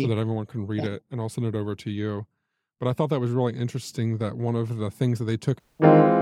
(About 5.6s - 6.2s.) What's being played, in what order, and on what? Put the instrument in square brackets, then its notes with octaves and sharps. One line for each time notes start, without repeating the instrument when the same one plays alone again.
[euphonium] D#3 [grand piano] E3 G#3 C4 F4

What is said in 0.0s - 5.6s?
so that everyone can read yeah. it, and I'll send it over to you. But I thought that was really interesting that one of the things that they took